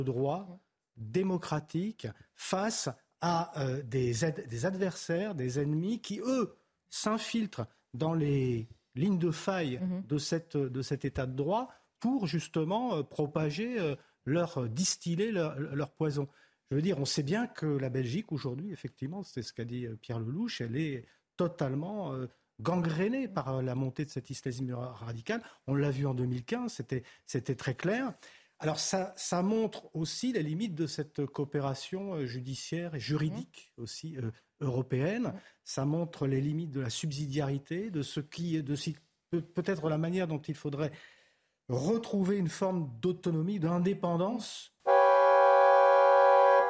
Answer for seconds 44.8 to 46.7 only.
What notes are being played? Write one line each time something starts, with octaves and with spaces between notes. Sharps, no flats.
G4 B4 C#5 F5 G5 G#5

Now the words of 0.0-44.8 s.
droit démocratique face à euh, des, des, adversaires, des ennemis qui, eux, s'infiltrent dans les lignes de faille mhm. de, cette, de cet état de droit pour justement euh, propager euh, leur, distiller leur, poison. Je veux dire, on sait bien que la Belgique aujourd'hui, effectivement, c'est ce qu'a dit Pierre Lelouch, elle est totalement gangréné par euh, la montée de cet islamisme radical. On l'a vu en 2015, c'était très clair. Alors ça, ça, montre aussi les limites de cette coopération euh, judiciaire et juridique mmh. aussi euh, européenne. Mmh. Ça montre les limites de la subsidiarité, de ce qui, de peut-être la manière dont il faudrait retrouver une forme d'autonomie, d'indépendance